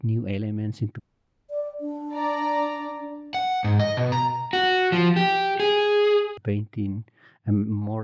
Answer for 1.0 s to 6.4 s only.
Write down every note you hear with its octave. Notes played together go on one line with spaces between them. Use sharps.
D5
D4
D5 A#5
F#5
G#2
D#5
B2
A#5
F#4
F3
G4
G#4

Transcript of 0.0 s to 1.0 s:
new elements into